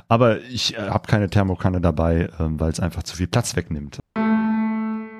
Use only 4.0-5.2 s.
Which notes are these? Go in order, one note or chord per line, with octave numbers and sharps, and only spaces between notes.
A3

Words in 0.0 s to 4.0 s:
Aber ich äh, habe keine Thermokanne dabei, ähm, weil es einfach zu viel Platz wegnimmt.